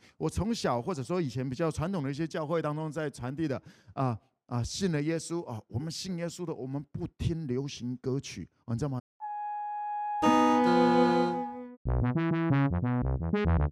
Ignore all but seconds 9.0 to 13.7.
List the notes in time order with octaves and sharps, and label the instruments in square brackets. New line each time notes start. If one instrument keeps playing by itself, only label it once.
[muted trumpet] G#5
[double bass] B3 [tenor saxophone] D#4
[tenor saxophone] F3
[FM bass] B1
B2
E3
E3
C#3
F2
B2
C2
E2
G#3
E2
D2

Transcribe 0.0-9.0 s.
我从小或者说以前比较传统的一些教会当中在传递的啊。啊，信了耶稣啊！我们信耶稣的，我们不听流行歌曲，你知道吗？